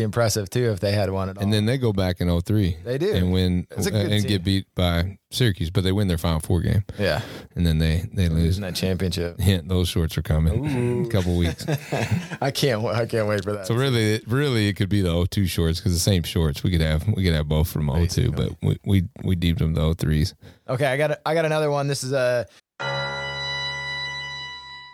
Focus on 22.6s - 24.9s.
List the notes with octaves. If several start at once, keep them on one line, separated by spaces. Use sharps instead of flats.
C#2 B5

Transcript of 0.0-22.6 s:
impressive too if they had won it all. And then they go back in oh 03. They do. And win It's a good and team. get beat by Syracuse, but they win their Final Four game, Yeah. and then they they lose. Losing that championship. Hint: those shorts are coming in a couple weeks. I can't. I can't wait for that. So really, really, it could be the 02 shorts because the same shorts we could have. We could have both from 02, but we we, we deemed them the 03s. Okay, I got a, I got another one. This is uh,